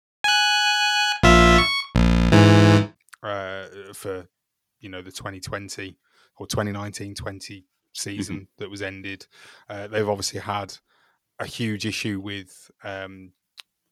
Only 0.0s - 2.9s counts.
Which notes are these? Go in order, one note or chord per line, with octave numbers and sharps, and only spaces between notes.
G#5 F#6
A#1 F4 E5
C#6
A#1
G#2 E3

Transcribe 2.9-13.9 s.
uh, for you know the 2020 or 2019 20 season that was ended. Uh, they've obviously had a huge issue with um,